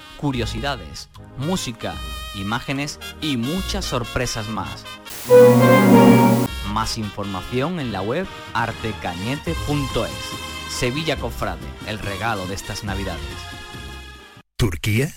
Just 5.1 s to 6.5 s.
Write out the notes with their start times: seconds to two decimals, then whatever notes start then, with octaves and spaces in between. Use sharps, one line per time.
5.29 B2 G3 A#3 C#4 B4
5.61 C5
5.92 A#4